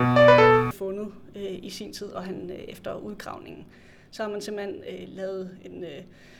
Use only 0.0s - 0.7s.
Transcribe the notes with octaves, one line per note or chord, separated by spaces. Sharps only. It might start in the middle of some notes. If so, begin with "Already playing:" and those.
Already playing: B2
D5
B4
A4